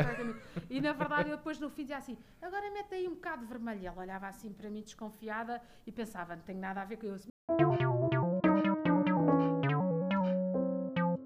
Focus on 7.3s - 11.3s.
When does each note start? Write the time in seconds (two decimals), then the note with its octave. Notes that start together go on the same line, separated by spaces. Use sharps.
7.49 E4
7.59 D3 F4
7.70 C3
7.80 C3
7.91 B2
8.01 C3 E4
8.12 C3
8.23 F3
8.32 F#3
8.44 F#3 D#4
8.54 G3
8.64 G3
8.85 F3 D4
8.96 F#3
9.07 F#3
9.17 E3 D4
9.28 C#4
9.63 C#3
9.69 D3
9.80 F#3
9.91 E3
10.01 F#3
10.11 G3
10.21 F#3
10.54 C4
10.96 F3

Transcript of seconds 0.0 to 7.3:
ai, que a miúda-" E na verdade eu depois no fim dizia assim, agora mete aí um bocado de vermelho. Ela olhava assim para mim desconfiada e pensava, não tenho nada a ver com isso,